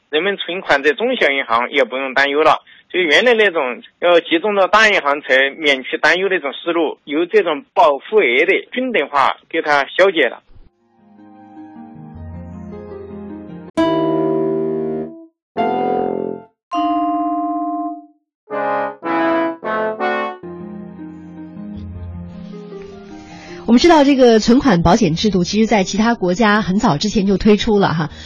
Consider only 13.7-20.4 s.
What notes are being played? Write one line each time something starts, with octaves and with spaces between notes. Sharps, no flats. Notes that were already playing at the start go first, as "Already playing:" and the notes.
D#2 E4
F1 A3 B3 F5
D4 D#4 F5 C6
C#3 G#3 D4 G#4 C5
B1 C#3 E3 E4
F2 B2 A3
A3 C4 D4 F#4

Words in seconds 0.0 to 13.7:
人们存款在中小银行也不用担忧了。就原来那种要集中到大银行才免去担忧那种思路，由这种保护额的均等化给它消解了。